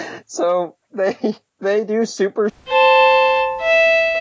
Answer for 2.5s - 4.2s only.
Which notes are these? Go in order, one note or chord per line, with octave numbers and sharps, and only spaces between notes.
C5 A5
E5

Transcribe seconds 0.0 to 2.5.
So they they do super